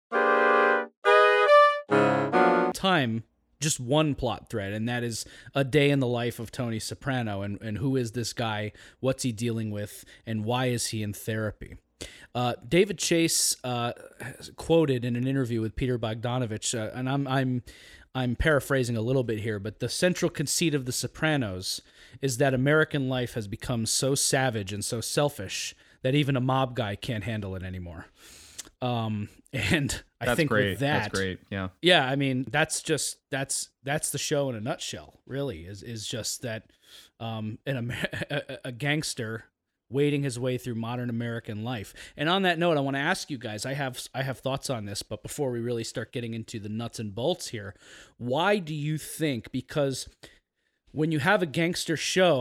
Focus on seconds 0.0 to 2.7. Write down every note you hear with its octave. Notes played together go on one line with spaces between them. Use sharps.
A#3 D4 G4 G#4 B4 C5
G#4 B4 D#5
D5
G#2 C#3 E4
F3 F#3 A#3 B3 D4